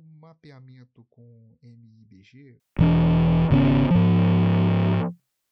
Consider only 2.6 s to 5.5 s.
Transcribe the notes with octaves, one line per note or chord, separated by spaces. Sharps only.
E1 E3 D4
G#1 C#3 B3 C#4
G#2 F3